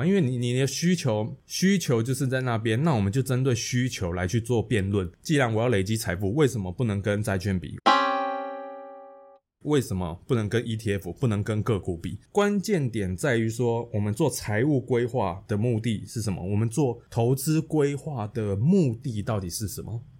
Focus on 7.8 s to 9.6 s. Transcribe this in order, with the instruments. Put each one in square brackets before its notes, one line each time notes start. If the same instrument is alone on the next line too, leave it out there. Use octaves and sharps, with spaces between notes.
[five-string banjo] C4 C#4 G4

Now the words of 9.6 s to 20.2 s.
为什么不能跟 ETF？不能跟个股比？关键点在于说，我们做财务规划的目的是什么？我们做投资规划的目的到底是什么？